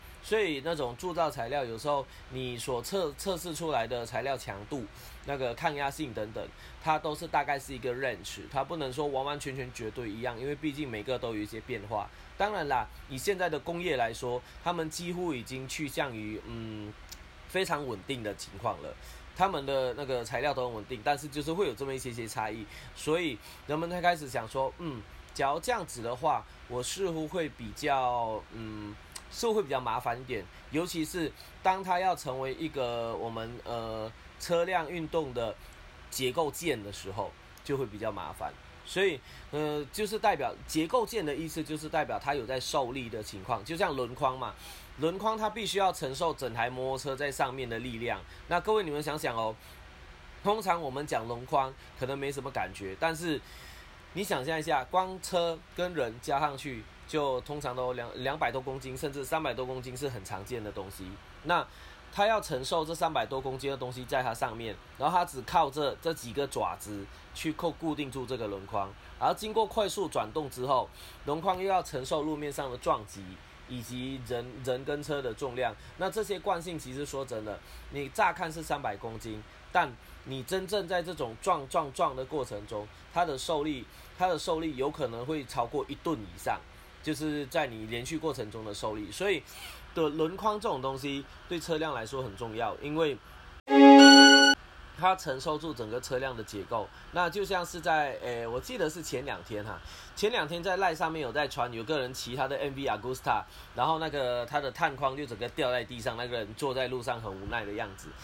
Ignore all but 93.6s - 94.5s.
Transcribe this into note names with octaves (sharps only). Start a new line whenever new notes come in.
C#4 G#4
F#6